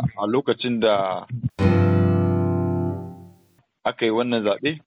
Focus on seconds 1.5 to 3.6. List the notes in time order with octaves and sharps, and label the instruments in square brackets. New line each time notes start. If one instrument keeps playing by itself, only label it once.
[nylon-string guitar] G2 C3 D#3 F3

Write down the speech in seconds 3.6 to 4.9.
aka yi wannan zaɓe